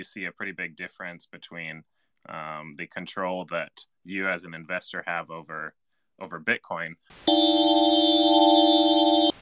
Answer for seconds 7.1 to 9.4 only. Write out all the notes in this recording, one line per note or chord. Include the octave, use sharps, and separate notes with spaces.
D#4 E4 D5 F5 G5 A5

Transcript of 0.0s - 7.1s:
see a pretty big difference between um, the control that you as an investor have over over Bitcoin